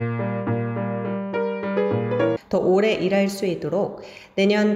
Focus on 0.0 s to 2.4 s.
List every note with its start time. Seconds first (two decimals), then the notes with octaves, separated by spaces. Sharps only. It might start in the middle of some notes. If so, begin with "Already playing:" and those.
Already playing: A#2
0.19 G3
0.47 A#2
0.76 G3
1.05 G3
1.33 G3 A#4
1.63 G3
1.76 G#4 B4
1.91 A#2
2.11 B4
2.19 E3 A#4 C#5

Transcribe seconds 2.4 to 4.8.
더 오래 일할 수 있도록 내년